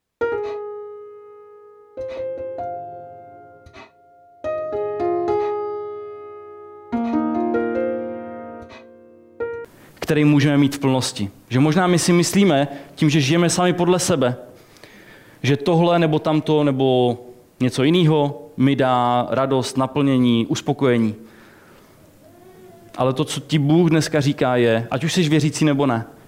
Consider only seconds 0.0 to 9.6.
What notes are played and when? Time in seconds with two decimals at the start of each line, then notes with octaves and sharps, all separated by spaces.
0.21 A#4
0.32 G#4
1.97 C5
2.17 C5
2.38 C5
2.58 F5
4.44 D#5
4.72 G#4
5.00 F4
5.28 G#4
6.92 A#3
7.13 D#4
7.34 F4
7.54 A#4
7.75 C5
9.40 A#4